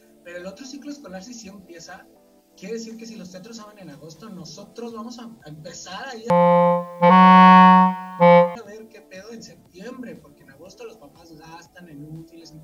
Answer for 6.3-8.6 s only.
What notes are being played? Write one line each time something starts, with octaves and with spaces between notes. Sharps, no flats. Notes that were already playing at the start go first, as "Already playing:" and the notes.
Already playing: F3
F3
F#3
F3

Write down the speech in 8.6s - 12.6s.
a ver qué pedo en septiembre, porque en agosto los papás gastan en útiles, en